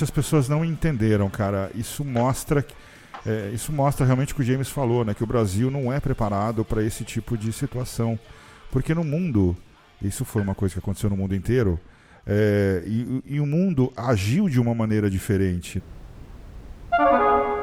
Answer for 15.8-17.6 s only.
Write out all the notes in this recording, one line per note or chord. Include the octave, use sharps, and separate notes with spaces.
F5
D4
C#5
B3
G#4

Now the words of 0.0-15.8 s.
as pessoas não entenderam, cara. Isso mostra é, isso mostra realmente o que o James falou, né, que o Brasil não é preparado para esse tipo de situação, porque no mundo isso foi uma coisa que aconteceu no mundo inteiro. É, e, e, o mundo agiu de uma maneira diferente.